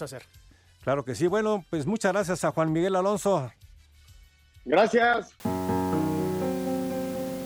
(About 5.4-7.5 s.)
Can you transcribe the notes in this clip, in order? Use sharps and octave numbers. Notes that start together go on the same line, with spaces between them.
F#2
F#2
D#3
F#3
C4
C4
C4
C4